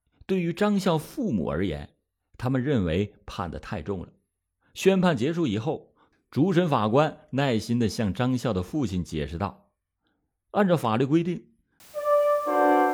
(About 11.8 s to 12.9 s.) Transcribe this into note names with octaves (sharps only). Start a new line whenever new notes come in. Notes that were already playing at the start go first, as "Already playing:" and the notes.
D5
D4 F#4 A4 B4 C5 D5